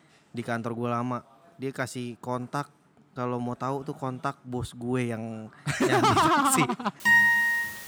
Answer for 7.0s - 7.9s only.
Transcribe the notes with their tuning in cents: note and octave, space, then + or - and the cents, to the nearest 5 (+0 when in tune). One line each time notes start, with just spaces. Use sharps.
A#5 +5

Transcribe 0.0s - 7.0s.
di kantor gue lama. Dia kasih kontak kalau mau tahu tuh kontak bos gue yang yang dikasih